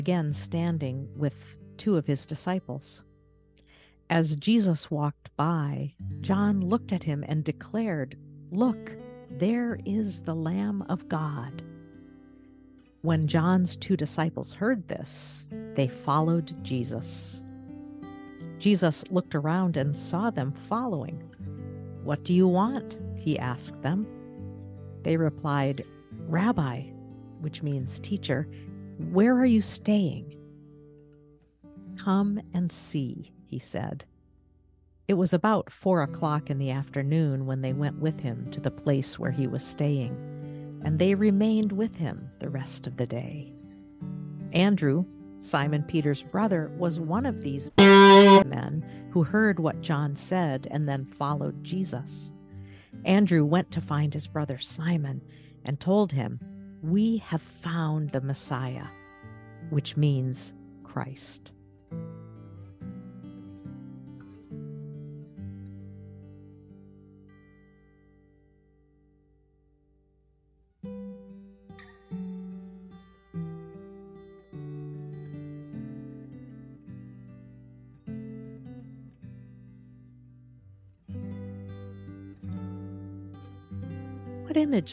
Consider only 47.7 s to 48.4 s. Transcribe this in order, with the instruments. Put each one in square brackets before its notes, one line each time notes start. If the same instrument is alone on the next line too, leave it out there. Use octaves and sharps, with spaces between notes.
[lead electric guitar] G3